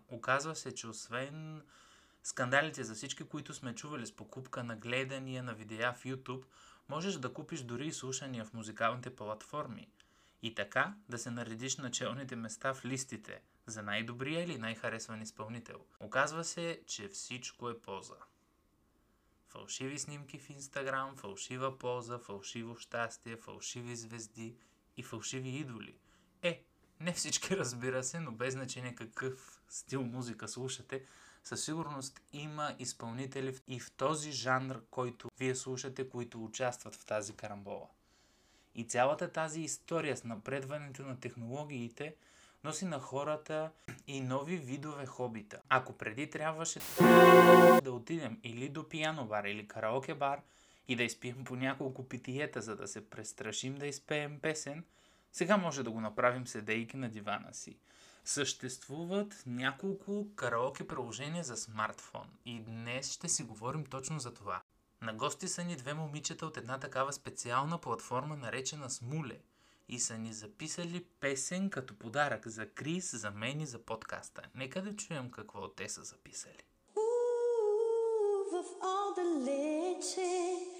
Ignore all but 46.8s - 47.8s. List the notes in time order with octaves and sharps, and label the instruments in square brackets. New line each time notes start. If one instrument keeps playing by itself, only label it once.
[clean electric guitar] F3 A#3 [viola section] F#4 C5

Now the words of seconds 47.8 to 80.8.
да отидем или до пиано бар или караоке бар и да изпием по няколко питиета, за да се престрашим да изпеем песен, сега може да го направим седейки на дивана си. Съществуват няколко караоке приложения за смартфон и днес ще си говорим точно за това. На гости са ни две момичета от една такава специална платформа, наречена Смуле– и са ни записали песен като подарък за Крис, за мен и за подкаста. Нека да чуем какво те са записали. В далече,